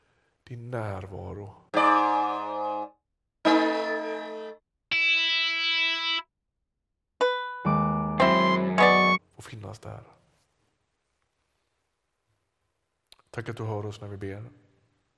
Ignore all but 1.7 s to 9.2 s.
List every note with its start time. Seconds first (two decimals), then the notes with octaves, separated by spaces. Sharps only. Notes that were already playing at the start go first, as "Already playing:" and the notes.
1.74 G#2 D5
3.45 A3 D#4
4.92 E4
7.21 B4
7.65 D#2 G#3 D6
8.20 F#2 C4 E4 C6 E6
8.78 G#3 B3 D5 C#6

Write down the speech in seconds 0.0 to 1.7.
din närvaro